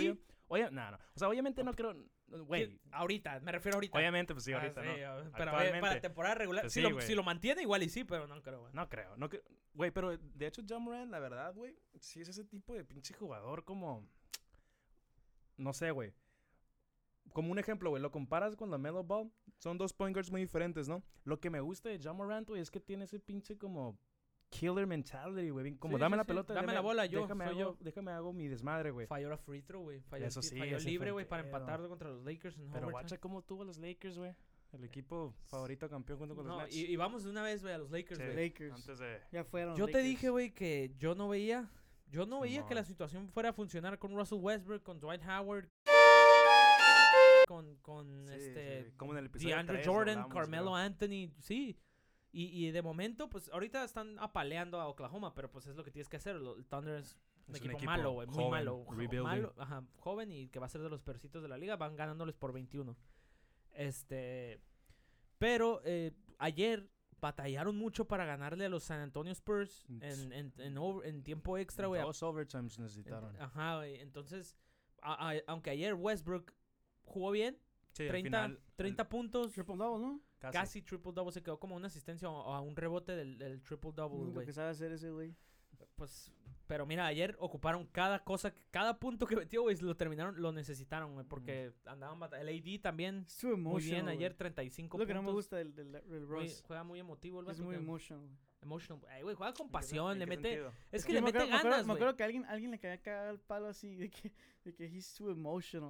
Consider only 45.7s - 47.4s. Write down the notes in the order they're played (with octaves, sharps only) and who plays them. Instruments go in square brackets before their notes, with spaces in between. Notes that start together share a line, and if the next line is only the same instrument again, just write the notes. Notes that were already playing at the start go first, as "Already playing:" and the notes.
[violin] A#4 D5
G#5
A5 F6
C5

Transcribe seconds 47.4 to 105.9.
con, con Sí, este. sí, Como en el episodio DeAndre 3 lo Jordan, hablamos, Carmelo. Anthony, sí. Y, y de momento, pues ahorita están apaleando a Oklahoma, pero pues es lo que tienes que hacer. El Thunder es un, Es un equipo, malo, güey, muy malo. jo- rebuilding. malo, ajá, joven y que va a ser de los percitos de la liga. Van ganándoles por 21. Este. Pero eh, ayer batallaron mucho para ganarle a los San Antonio Spurs en, en, en over- en tiempo extra, güey. Dos overtimes En- necesitaron. Ajá, güey. Entonces, a- a- aunque ayer Westbrook jugó bien, Sí, al 30, final, 30 puntos, Triple double, ¿no? Casi. casi triple double, se quedó como una asistencia o a un rebote del, del triple double, Lo güey. que sabe hacer ese güey. Pues, pero mira, ayer ocuparon cada cosa, cada punto que metió, güey, lo terminaron, lo necesitaron, güey, porque andaban batallando. El AD también, muy emotional. bien, ayer güey. 35 Es lo que no puntos. me gusta del, del, del Ross. juega muy emotivo el Es muy emotional. güey. Emotional. Ay, güey, juega con ¿En qué- pasión, le mete... sentido? Es que Sí, le me mete ganas, Me acuerdo que alguien, alguien le había cagado el palo así, de que, de que he's too emotional.